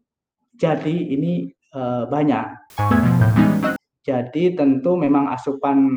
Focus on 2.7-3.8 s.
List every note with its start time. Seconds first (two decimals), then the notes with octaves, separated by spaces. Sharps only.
2.77 G#2 G#5 C#6
2.90 E2 A3 B3 E6 G#6
3.03 B2 F3
3.19 D#2 A2 G6
3.36 E3 G3 G#3 B3 C#4 D#4
3.63 F#3 C4 D#5 E6 F#6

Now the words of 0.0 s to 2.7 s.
jadi ini uh, banyak.